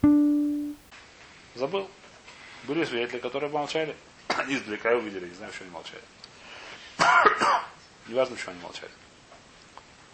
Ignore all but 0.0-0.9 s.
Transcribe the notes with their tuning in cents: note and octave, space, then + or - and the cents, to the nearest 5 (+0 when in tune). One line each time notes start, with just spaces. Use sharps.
D4 +0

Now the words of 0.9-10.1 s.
Забыл. Были свидетели, которые молчали. Они издалека увидели, не знаю, почему они молчали. Неважно, почему они молчали.